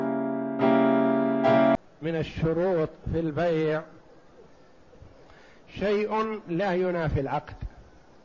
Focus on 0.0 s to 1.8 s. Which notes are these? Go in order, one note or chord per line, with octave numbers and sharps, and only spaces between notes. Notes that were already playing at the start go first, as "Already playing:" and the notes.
Already playing: C#3 G3 A#3 E4 G4
C#3 G3 A#3 E4 G4
C#3 G3 A#3 E4 G4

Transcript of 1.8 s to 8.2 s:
من الشروط في البيع. شيء لا ينافي العقد.